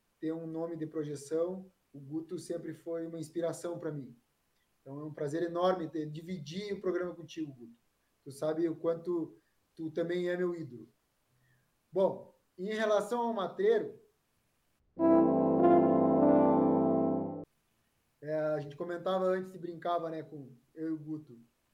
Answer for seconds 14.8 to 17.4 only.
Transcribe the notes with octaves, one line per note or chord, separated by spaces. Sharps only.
G2 E3 A3 C4 E4
F4
D4